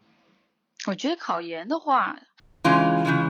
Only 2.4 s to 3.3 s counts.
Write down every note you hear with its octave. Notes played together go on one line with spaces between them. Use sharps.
C#3 E3 G#3 C#4 F4
C#3 E3 G#3 C#4